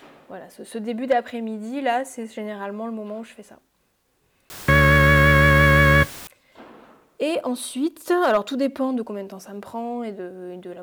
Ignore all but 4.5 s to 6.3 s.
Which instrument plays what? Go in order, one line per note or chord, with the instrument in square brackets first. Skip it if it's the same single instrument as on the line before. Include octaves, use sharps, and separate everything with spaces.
[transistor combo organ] D2 C#5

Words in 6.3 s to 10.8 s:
Et ensuite, alors tout dépend de combien de temps ça me prend et de, la